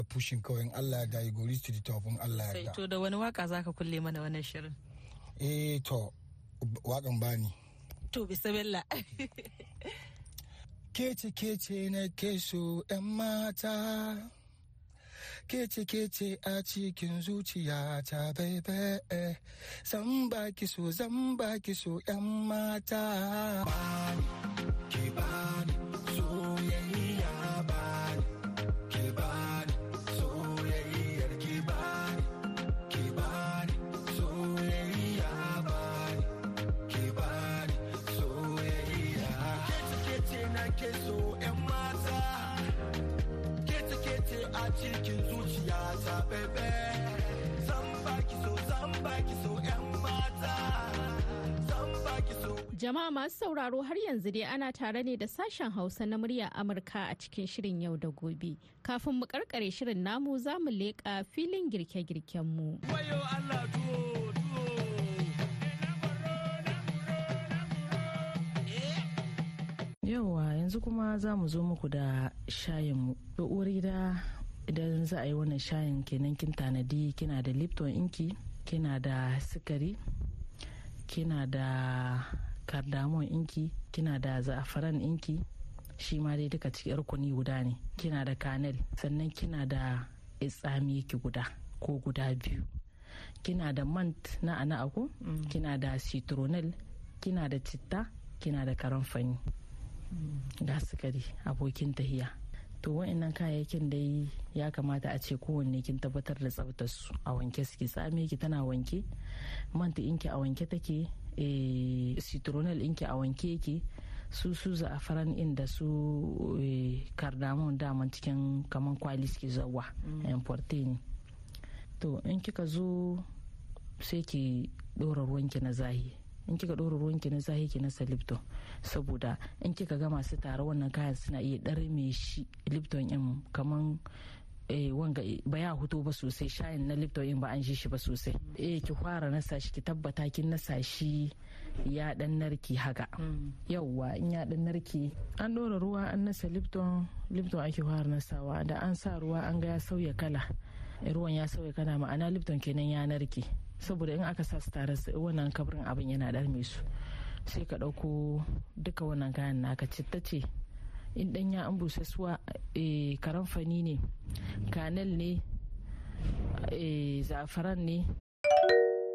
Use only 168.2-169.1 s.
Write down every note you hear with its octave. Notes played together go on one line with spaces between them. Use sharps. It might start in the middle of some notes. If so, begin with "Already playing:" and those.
D5
F#5
E5
F#4
A#4